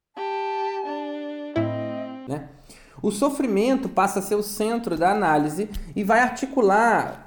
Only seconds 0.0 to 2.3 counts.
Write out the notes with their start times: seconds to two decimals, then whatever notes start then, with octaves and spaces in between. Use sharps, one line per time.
0.16 G4 A5
0.86 D4
1.56 A2 C4 E4 D#5